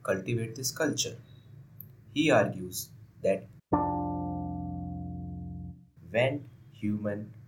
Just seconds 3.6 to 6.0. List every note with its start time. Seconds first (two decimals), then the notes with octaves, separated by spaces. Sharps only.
3.72 C2 F2 D4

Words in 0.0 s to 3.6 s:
cultivate this culture? He argues that